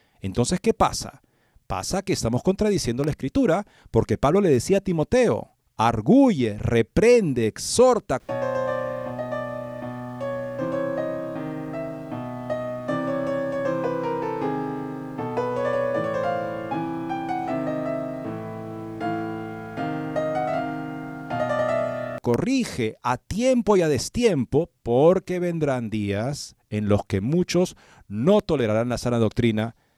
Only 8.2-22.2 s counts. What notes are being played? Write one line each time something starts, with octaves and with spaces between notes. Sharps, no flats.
B2 C#5
C5
C5
D5
B2
D#5
D5
B2
C#5
C3 E3 C5
C#5
D#5
C3 D#3
E5
B2
D#5
C3 E3 D5
C#5
C#5
C#5
C3 E3 C5
B4
A#4
A4
C3 D#3 G#4
B2 A4
B4
C#5
D5
C#5
A2 E3 D5
C#5
C5
F5
C3 E3 G#5
G5
F#5
C3 D#3 E5
D#5
E5
A2 E3
A2 E3 F5
C3 D#3 F5
D#5
F#5
E5
C3 D#3 F5
B2 F5
D#5
D5
D#5
E5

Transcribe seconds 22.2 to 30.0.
corrige a tiempo y a destiempo, porque vendrán días en los que muchos no tolerarán la sana doctrina,